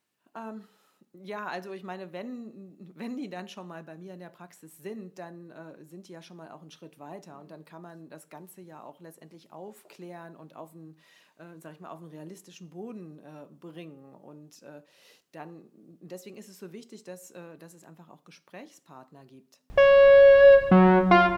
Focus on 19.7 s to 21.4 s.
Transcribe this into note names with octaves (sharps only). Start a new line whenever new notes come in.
C#5
F#3
F4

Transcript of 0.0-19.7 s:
Ähm, ja, also ich meine, wenn, wenn die dann schon mal bei mir in der Praxis sind, dann äh, sind die ja schon mal auch einen Schritt weiter und dann kann man das Ganze ja auch letztendlich aufklären und auf einen, äh, sag ich mal, auf einen realistischen Boden äh, bringen. Und äh, dann, deswegen ist es so wichtig, dass, äh, dass es einfach auch Gesprächspartner gibt.